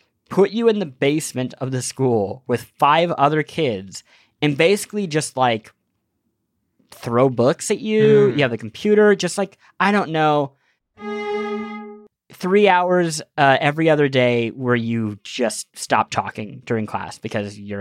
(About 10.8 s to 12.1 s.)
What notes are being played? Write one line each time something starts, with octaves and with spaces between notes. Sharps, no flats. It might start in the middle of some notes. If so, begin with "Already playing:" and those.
A3 G#4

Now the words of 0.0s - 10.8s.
put you in the basement of the school with five other kids, and basically just like throw books at you. Hmm. You have the computer, just like, I don't know,